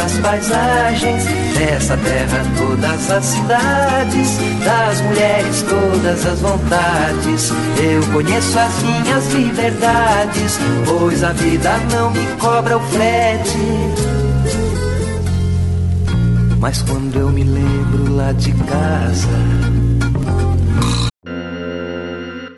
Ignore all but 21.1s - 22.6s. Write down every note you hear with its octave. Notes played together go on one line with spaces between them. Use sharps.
F2 B3 C4 F6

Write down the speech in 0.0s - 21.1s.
as paisagens, dessa terra, todas as cidades, das mulheres, todas as vontades. Eu conheço as minhas liberdades, pois a vida não me cobra o frete. Mas quando eu me lembro lá de casa,